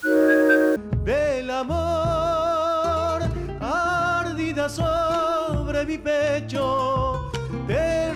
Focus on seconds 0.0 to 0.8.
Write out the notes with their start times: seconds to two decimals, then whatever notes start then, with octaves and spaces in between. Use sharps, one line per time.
0.03 D#4 F#4 A#4 C#5 F#6
0.26 G#6
0.47 G6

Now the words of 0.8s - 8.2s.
del amor, ardida sobre mi pecho, te